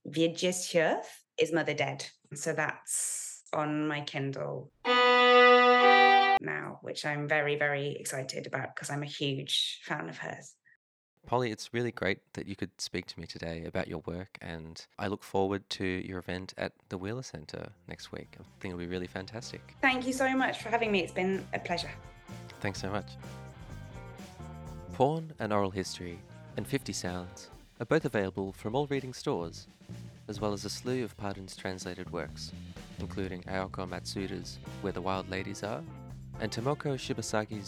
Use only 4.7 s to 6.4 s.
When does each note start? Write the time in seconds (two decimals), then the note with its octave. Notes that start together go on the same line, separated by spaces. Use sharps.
4.85 B3
5.79 G4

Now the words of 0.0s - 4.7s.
Vigdis Is Mother Dead? So that's on my Kindle